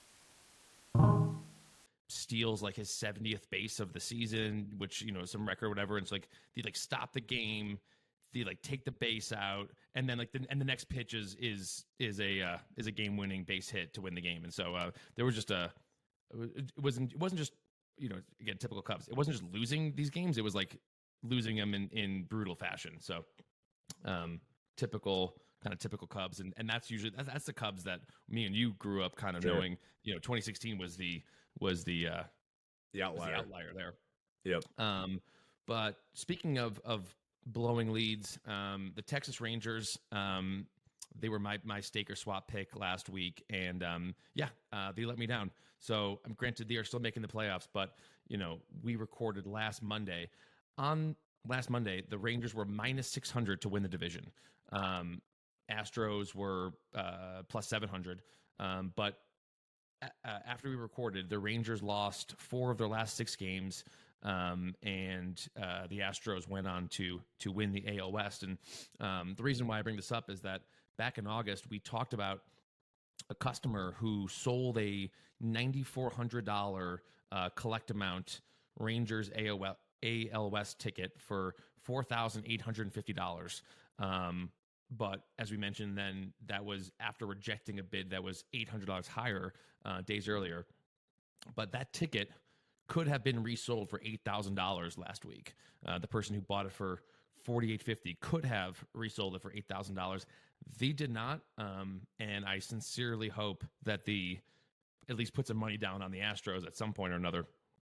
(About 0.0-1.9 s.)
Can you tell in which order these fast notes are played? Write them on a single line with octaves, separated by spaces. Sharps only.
A#2 D#3 G#3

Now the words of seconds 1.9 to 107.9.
steals like his 70th base of the season, which, you know, some record, whatever. And it's like, they like stop the game, they like take the base out, and then like the, and the next pitch is, is, is a, uh, is a game winning base hit to win the game. And so, uh, there was just a, it wasn't, it wasn't just, you know, again, typical Cubs. It wasn't just losing these games. It was like losing them in, in brutal fashion. So, um, typical kind of typical Cubs, and and that's usually that's, that's the Cubs that me and you grew up kind of sure. knowing. You know, 2016 was the was the uh, the outlier the outlier there. Yep. Um, but speaking of of blowing leads, um, the Texas Rangers, um, they were my my stake or swap pick last week, and um, yeah, uh, they let me down. So I'm granted they are still making the playoffs, but you know we recorded last Monday. On last Monday, the Rangers were minus 600 to win the division. Um, Astros were uh, plus 700, um, but uh, after we recorded, the Rangers lost four of their last six games, um, and uh, the Astros went on to to win the AL West. And um, the reason why I bring this up is that back in August we talked about a customer who sold a ninety four hundred dollar uh, collect amount Rangers AOL, AL West ticket for four thousand eight hundred and fifty dollars. Um, but as we mentioned, then that was after rejecting a bid that was eight hundred dollars higher uh, days earlier. But that ticket could have been resold for eight thousand dollars last week. Uh, the person who bought it for forty eight fifty could have resold it for eight thousand dollars. They did not, um, and I sincerely hope that the at least put some money down on the Astros at some point or another.